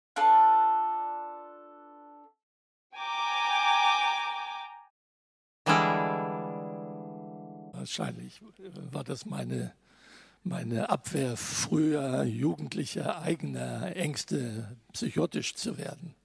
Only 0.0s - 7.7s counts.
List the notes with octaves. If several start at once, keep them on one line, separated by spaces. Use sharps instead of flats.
D4 F4 A4 B4
G5 G#5 A#5 D6
D3 E3 G3 G#3 D4 E4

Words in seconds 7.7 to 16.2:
Wahrscheinlich war das meine, meine Abwehr früher jugendlicher eigener Ängste, psychotisch zu werden.